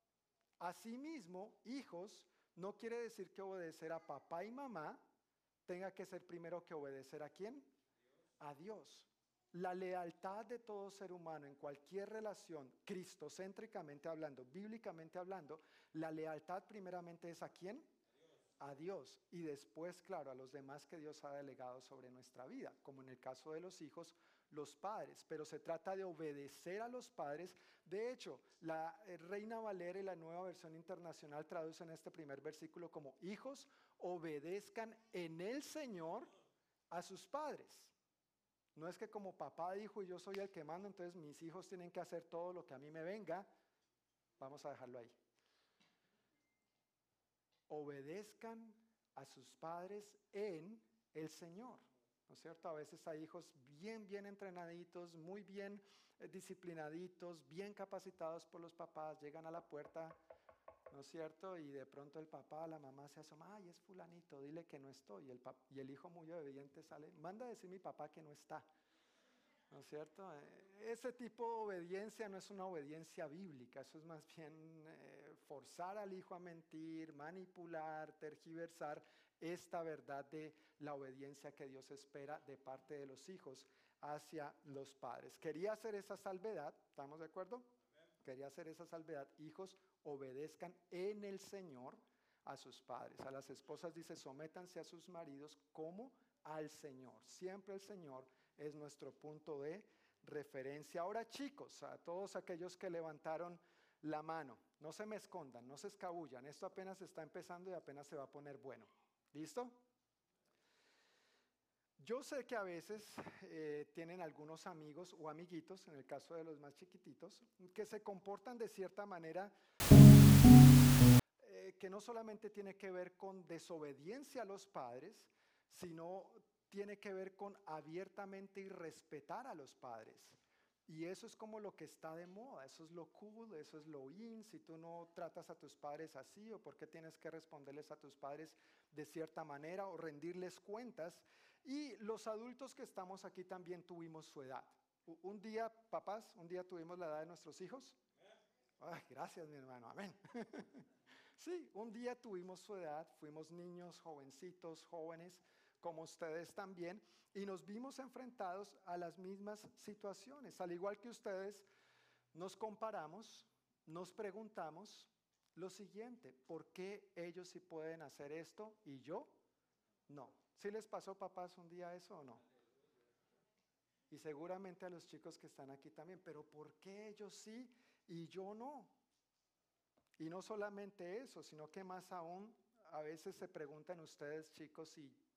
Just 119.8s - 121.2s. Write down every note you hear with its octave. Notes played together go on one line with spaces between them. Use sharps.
F#1 F#2 C#3 G#3
F#1 F#2 C#3 B3
B2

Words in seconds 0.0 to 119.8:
Asimismo, hijos, no quiere decir que obedecer a papá y mamá tenga que ser primero que obedecer a quién? A Dios. La lealtad de todo ser humano en cualquier relación, cristocéntricamente hablando, bíblicamente hablando, la lealtad primeramente es a quién? A Dios. Y después, claro, a los demás que Dios ha delegado sobre nuestra vida, como en el caso de los hijos, los padres, pero se trata de obedecer a los padres. De hecho, la eh, Reina Valera y la nueva versión internacional traducen este primer versículo como hijos, obedezcan en el Señor a sus padres. No es que como papá dijo y yo soy el que mando, entonces mis hijos tienen que hacer todo lo que a mí me venga. Vamos a dejarlo ahí. Obedezcan a sus padres en el Señor. ¿no es cierto? A veces hay hijos bien, bien entrenaditos, muy bien eh, disciplinaditos, bien capacitados por los papás, llegan a la puerta, ¿no es cierto? Y de pronto el papá, la mamá se asoma, ay, es fulanito, dile que no estoy. Y el, y el hijo muy obediente sale, manda a decir mi papá que no está. ¿No es cierto? Eh, ese tipo de obediencia no es una obediencia bíblica, eso es más bien eh, forzar al hijo a mentir, manipular, tergiversar esta verdad de la obediencia que Dios espera de parte de los hijos hacia los padres. Quería hacer esa salvedad, ¿estamos de acuerdo? Quería hacer esa salvedad, hijos obedezcan en el Señor a sus padres. A las esposas dice, sométanse a sus maridos como al Señor. Siempre el Señor es nuestro punto de referencia. Ahora chicos, a todos aquellos que levantaron la mano, no se me escondan, no se escabullan, esto apenas está empezando y apenas se va a poner bueno. ¿Listo? Yo sé que a veces eh, tienen algunos amigos o amiguitos, en el caso de los más chiquititos, que se comportan de cierta manera